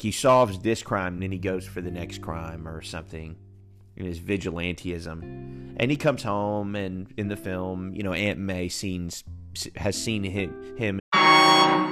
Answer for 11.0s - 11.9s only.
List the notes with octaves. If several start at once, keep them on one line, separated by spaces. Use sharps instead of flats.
D#3 F#3 C#6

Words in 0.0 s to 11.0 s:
he solves this crime and then he goes for the next crime or something in his vigilantism. And he comes home, and in the film, you know, Aunt May has seen him